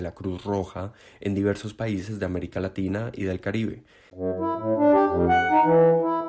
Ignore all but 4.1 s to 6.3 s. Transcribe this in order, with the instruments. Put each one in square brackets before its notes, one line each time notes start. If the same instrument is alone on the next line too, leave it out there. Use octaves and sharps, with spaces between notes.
[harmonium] F#2
E4
A2
D4
G4
F2
F#5
D#4
E3
E4